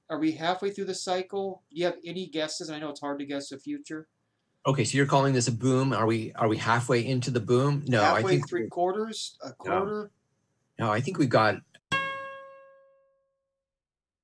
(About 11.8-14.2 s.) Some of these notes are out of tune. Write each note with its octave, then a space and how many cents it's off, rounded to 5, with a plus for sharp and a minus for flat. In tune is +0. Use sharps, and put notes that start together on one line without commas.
C#5 -30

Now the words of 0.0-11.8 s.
Are we halfway through the cycle? Do you have any guesses? I know it's hard to guess the future. Okay, so you're calling this a boom? Are we are we halfway into the boom? No, halfway, I think three quarters, a quarter. no, I think we've got